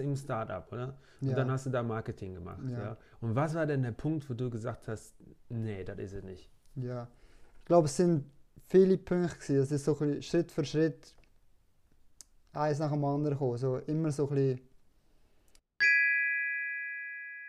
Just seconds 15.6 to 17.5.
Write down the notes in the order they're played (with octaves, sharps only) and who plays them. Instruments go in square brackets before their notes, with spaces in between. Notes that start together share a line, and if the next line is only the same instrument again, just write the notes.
[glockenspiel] G#6 B6 D7 D#7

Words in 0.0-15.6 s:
im Startup, oder? Und Ja. dann hast du da Marketing gemacht, ja. Ja. Und was war denn der Punkt, wo du gesagt hast, nee, das ist es nicht? Ja. Ich glaube, es sind viele Punkte. Gewesen. Es ist so ein Schritt für Schritt eins nach dem anderen gekommen. So immer so ein bisschen